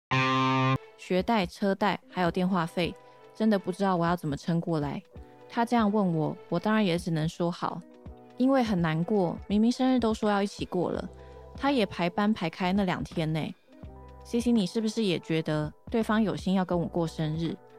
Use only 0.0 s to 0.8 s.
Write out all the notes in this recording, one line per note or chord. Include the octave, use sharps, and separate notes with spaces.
C3